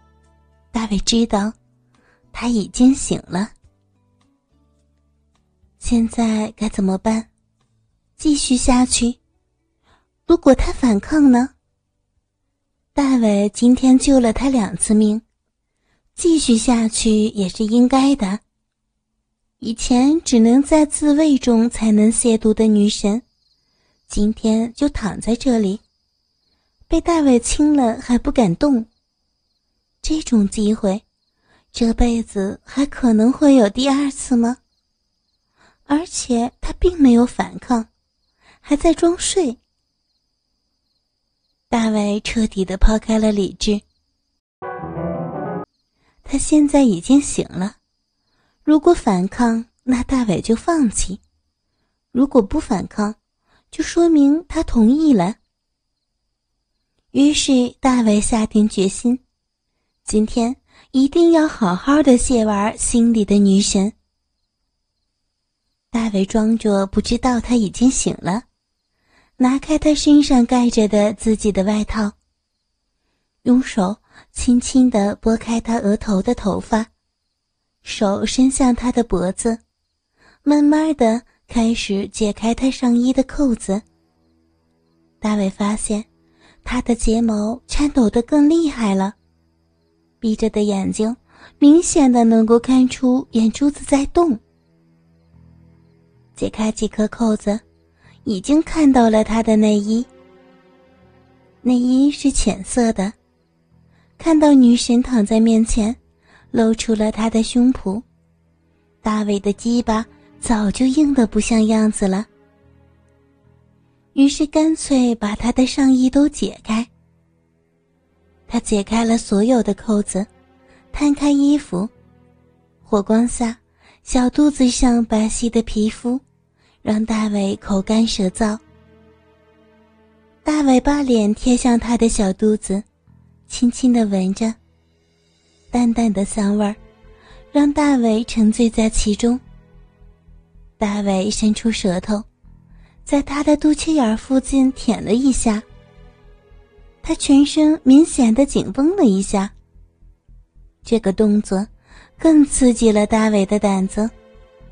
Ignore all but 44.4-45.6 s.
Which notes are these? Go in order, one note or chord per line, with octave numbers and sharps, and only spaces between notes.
F#4 B4 C#5 G5
E2
E3 F3 D5
B3 C4
G3 D4 F#4 C#5
F3 G#4 F#5